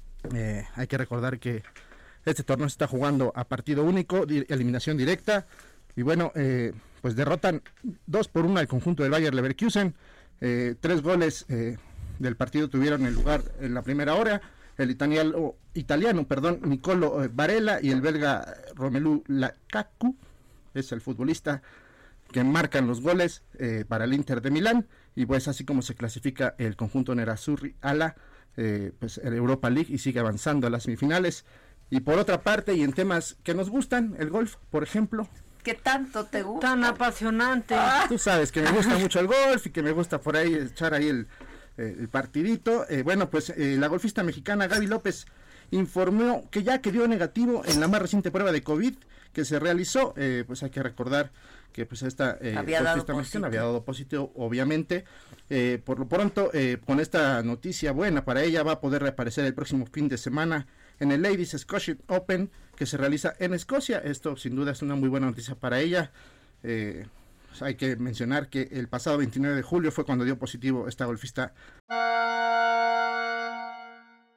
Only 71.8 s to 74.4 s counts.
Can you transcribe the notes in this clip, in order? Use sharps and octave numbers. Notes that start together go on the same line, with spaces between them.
A#3 F5 F#5 F#6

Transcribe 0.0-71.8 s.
hay que recordar que este torneo se está jugando a partido único, eliminación directa. Y bueno, eh, pues derrotan 2 por 1 al conjunto del Bayer Leverkusen. Eh, tres goles eh, del partido tuvieron el lugar en la primera hora. El italiano, italiano perdón, Nicolo Varela y el belga Romelu Lukaku es el futbolista que marcan los goles para el Inter de Milán. Y pues así como se clasifica el conjunto Nerazzurri a la pues, Europa League y sigue avanzando a las semifinales. Y por otra parte, y en temas que nos gustan, el golf, por ejemplo. ¿Qué tanto te gusta? Tan apasionante. Ah. Tú sabes que me gusta mucho el golf y que me gusta por ahí echar ahí el, eh, partidito. Eh, bueno, pues eh, la golfista mexicana Gaby López informó que ya quedó negativo en la más reciente prueba de COVID que se realizó. pues hay que recordar que pues esta había golfista mexicana había dado positivo, obviamente. por lo pronto, con esta noticia buena para ella, va a poder reaparecer el próximo fin de semana en el Ladies Scottish Open que se realiza en Escocia. Esto sin duda es una muy buena noticia para ella. Eh, hay que mencionar que el pasado 29 de julio fue cuando dio positivo esta golfista